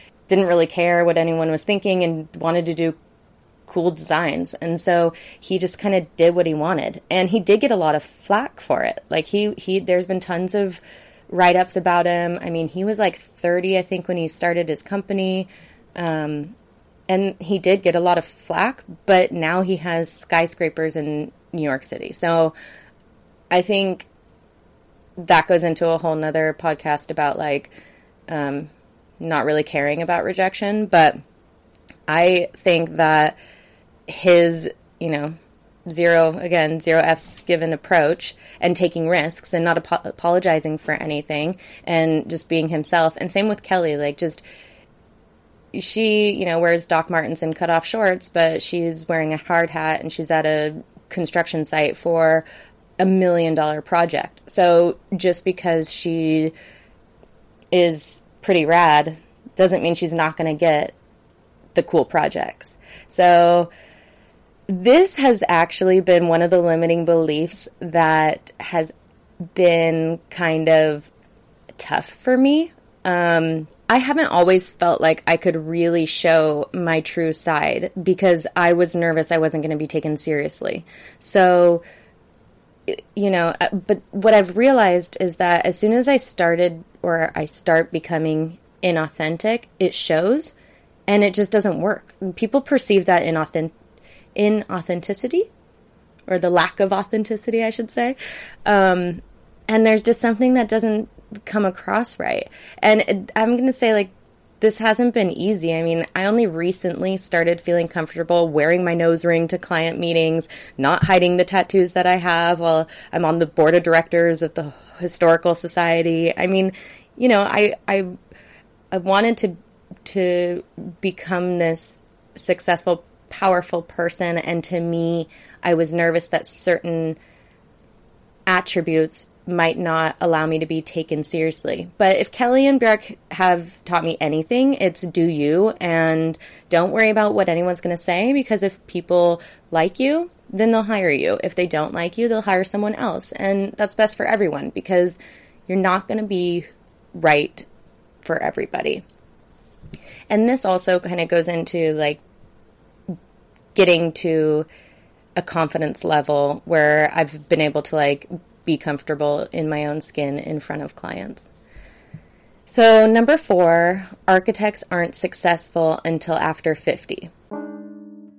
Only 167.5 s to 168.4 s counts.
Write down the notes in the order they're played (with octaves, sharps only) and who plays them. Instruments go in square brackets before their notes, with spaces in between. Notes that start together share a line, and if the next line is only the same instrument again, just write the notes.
[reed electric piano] G#3 D4 D#4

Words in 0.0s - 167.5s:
didn't really care what anyone was thinking and wanted to do cool designs. And so he just kind of did what he wanted. And he did get a lot of flack for it. Like he he there's been tons of write ups about him. I mean, he was like 30, I think, when he started his company. Um, and he did get a lot of flack, but now he has skyscrapers in New York City. So I think that goes into a whole nother podcast about like um, not really caring about rejection. But I think that his, you know, zero again zero f's given approach and taking risks and not ap- apologizing for anything and just being himself. And same with kelly like just she you know wears doc martens and cut off shorts but she's wearing a hard hat and she's at a construction site for a million dollar project. So just because she is pretty rad doesn't mean she's not going to get the cool projects. So this has actually been one of the limiting beliefs that has been kind of tough for me. Um, I haven't always felt like I could really show my true side because I was nervous I wasn't going to be taken seriously. So, you know, uh, but what I've realized is that as soon as I started or I start becoming inauthentic, it shows and it just doesn't work. People perceive that inauthentic inauthenticity or the lack of authenticity, I should say. Um, and there's just something that doesn't come across right. And I'm going to say, like, this hasn't been easy. I mean, I only recently started feeling comfortable wearing my nose ring to client meetings, not hiding the tattoos that I have while I'm on the board of directors of the Historical Society. I mean, you know, I I I wanted to to become this successful, powerful person and to me, I was nervous that certain attributes might not allow me to be taken seriously. But if Kelly and Bjarke have taught me anything, it's do you and don't worry about what anyone's going to say because if people like you, then they'll hire you. If they don't like you, they'll hire someone else. And that's best for everyone because you're not going to be right for everybody. And this also kind of goes into like getting to a confidence level where I've been able to like be comfortable in my own skin in front of clients. So, number four, architects aren't successful until after 50.